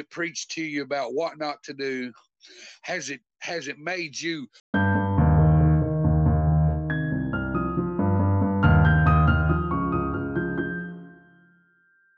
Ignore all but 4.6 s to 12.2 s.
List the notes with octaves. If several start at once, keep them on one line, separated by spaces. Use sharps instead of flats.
G2 G6
G2
D#2
D#3
D#3
D#3
D#2
D#2
D#3
D#3
C3 G#6
C2
C2 F6
F3 D#6
F3
G2
G2
G2
D#2 F6
D#2 G6
D#2 D#6
D#2 F6
F3 D#6
C#2 C#6
C#2 D#6
C#2 F6
F3 G6
F3 G6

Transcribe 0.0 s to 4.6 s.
it preached to you about what not to do? Has it has it made you